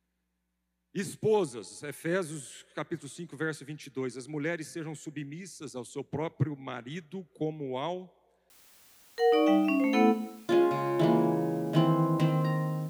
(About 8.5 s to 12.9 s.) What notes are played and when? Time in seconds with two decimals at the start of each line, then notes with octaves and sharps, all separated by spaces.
9.18 A#4 F#5
9.32 D#4 D5 C#6
9.46 G3 D#4 E5 G5
9.64 C#4 E5
9.80 A3 C5
9.93 A3 B3 E4 A4 F#5
10.49 G#3 C#4 F4
10.71 C#3
10.99 E3 G#3 A#3
11.73 D#3 E3 C4
12.20 D#3 C4
12.44 A#5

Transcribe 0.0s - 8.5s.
Esposas, Efésios capítulo 5, verso 22. As mulheres sejam submissas ao seu próprio marido como ao